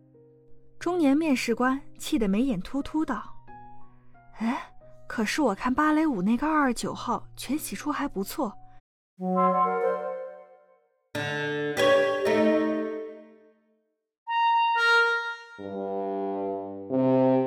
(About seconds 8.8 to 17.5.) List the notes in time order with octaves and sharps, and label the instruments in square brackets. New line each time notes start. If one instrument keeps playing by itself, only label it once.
[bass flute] F#3
[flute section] C#5 C6 E6
D5 F#5
[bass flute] A#4
C5
[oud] D3
G4 B4 C#5
A3 D#4
[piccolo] A#5
[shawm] A#4
[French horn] G2
C3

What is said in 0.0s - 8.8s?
中年面试官气得眉眼突突道：“哎，可是我看芭蕾舞那个二二九号全喜出还不错，